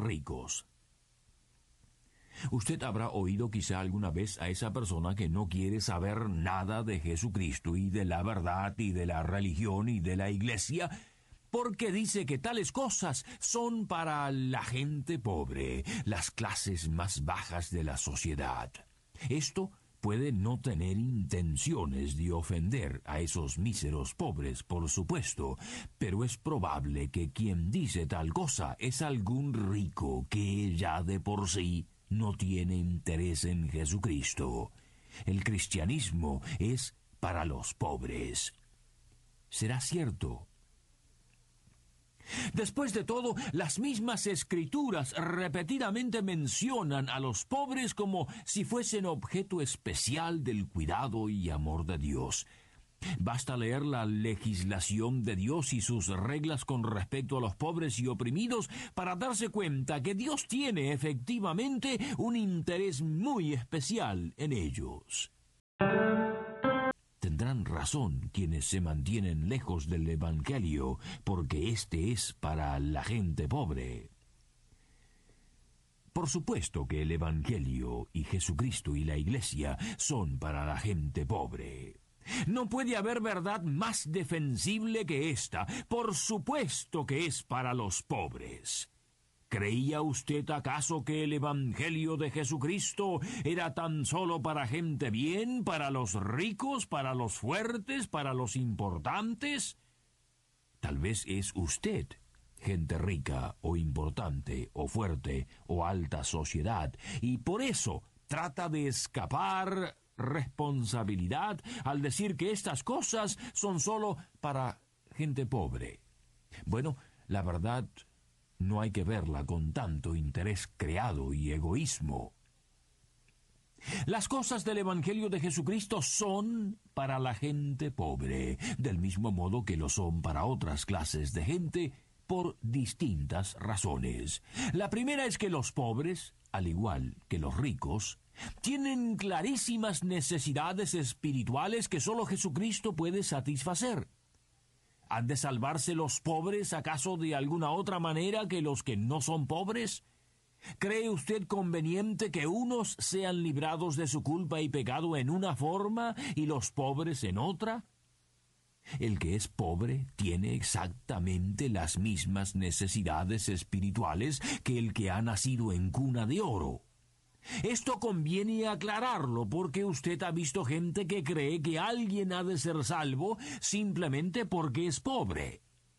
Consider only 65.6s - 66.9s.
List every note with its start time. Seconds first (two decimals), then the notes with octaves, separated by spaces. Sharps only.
65.81 G3
65.89 A3
66.64 C4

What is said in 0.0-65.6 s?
ricos. Usted habrá oído quizá alguna vez a esa persona que no quiere saber nada de Jesucristo y de la verdad y de la religión y de la iglesia, porque dice que tales cosas son para la gente pobre, las clases más bajas de la sociedad. Esto puede no tener intenciones de ofender a esos míseros pobres, por supuesto, pero es probable que quien dice tal cosa es algún rico que ya de por sí no tiene interés en Jesucristo. El cristianismo es para los pobres. ¿Será cierto? Después de todo, las mismas escrituras repetidamente mencionan a los pobres como si fuesen objeto especial del cuidado y amor de Dios. Basta leer la legislación de Dios y sus reglas con respecto a los pobres y oprimidos para darse cuenta que Dios tiene efectivamente un interés muy especial en ellos.